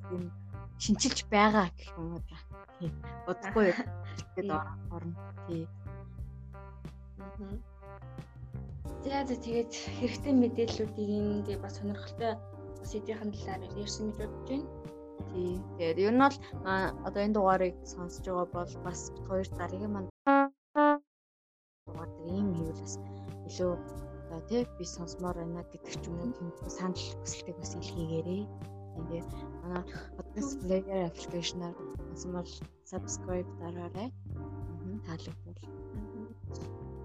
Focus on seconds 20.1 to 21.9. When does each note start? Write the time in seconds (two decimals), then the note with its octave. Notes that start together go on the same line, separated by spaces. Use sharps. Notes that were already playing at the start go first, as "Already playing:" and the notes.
20.27 C#4
20.76 D4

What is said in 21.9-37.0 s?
дугаар дээр ийм хийвэл бас илүү тий би сонсомоор байна гэдэг ч юм уу тийм санал хүсэлтийг бас илгээгээрэй. Тэгээд манай podcast player application-аар сонсон бол subscribe дараарай. Таалагдвал.